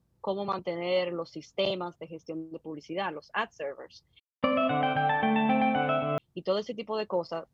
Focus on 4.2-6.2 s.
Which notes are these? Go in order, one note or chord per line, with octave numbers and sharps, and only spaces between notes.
C4 D5
E5
D3 F#5
G5
D3 G5
A5
A3 G5
A5
C4 G5
G5
D3 F#5
E5
D3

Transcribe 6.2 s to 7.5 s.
y todo ese tipo de cosas.